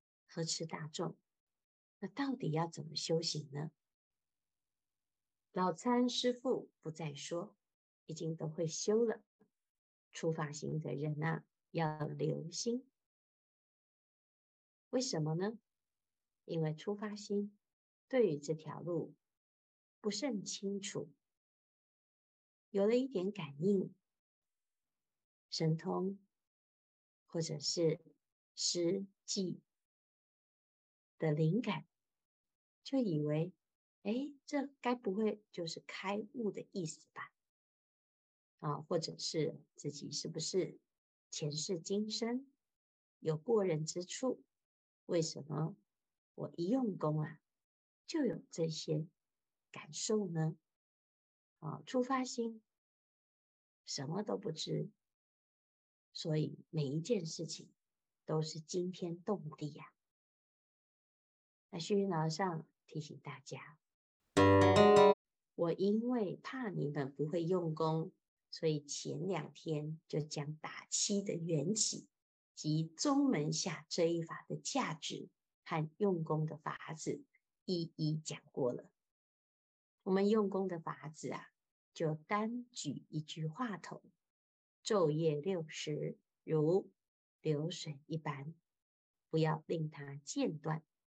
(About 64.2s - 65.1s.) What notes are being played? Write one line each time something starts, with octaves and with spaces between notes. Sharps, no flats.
G2
F#3
G#3
G3